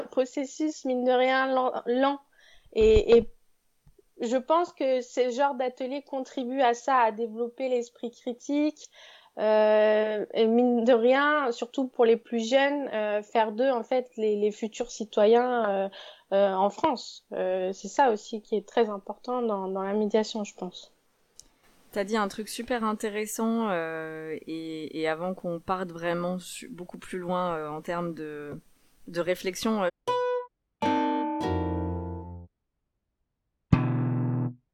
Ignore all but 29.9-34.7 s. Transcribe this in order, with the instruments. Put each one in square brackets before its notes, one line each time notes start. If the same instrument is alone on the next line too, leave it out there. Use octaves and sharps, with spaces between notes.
[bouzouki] B4
[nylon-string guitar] A#3 C4 [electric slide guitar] D#4 D5 [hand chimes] A5
[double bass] F2 [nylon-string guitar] E4 F#4 A#4
[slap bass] B2 D3 E3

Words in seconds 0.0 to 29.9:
processus mine de rien lent. Et, et je pense que ce genre d'atelier contribue à ça, à développer l'esprit critique. Euh, et mine de rien, surtout pour les plus jeunes, euh, faire d'eux en fait les, les futurs citoyens euh, euh en France. Euh, c'est ça aussi qui est très important dans, dans la médiation, je pense. T'as dit un truc super intéressant euh, et, avant qu'on parte vraiment beaucoup plus loin euh, en termes de, de réflexion,